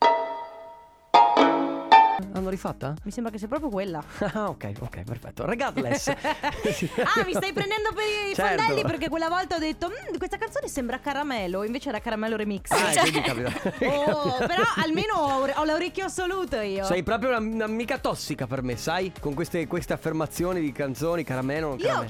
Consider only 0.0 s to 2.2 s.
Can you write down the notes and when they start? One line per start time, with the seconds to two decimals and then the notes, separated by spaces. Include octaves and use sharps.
0.02 E5 A#5
1.14 F5 G#5 A#5
1.37 E3 C#4 E4
1.92 G5 A5